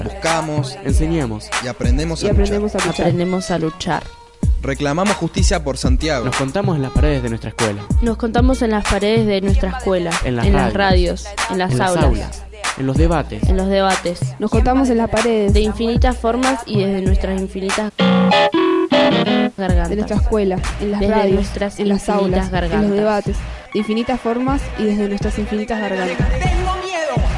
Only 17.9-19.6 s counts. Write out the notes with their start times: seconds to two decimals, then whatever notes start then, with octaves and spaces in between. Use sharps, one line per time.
18.00 F#3 A#4 C5
18.31 G#4 D5 E5 G#5
18.54 E4 F#4
18.92 C4 D4 D#4 G#4 D5 E5
19.11 E3 G3 A3 A#3
19.26 G#3 A#3 B3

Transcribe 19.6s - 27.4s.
gargantas. de nuestra escuela, en las Desde radios, nuestras en las aulas, en gargantas. los debates, de infinitas formas y desde nuestras infinitas gargantas. Tengo miedo,